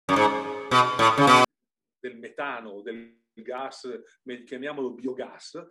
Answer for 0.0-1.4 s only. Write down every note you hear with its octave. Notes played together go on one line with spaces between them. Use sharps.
F#2
G#2
B2
A2
C#3
B2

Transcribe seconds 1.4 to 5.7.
del, metano, del gas, chiamiamolo biogas,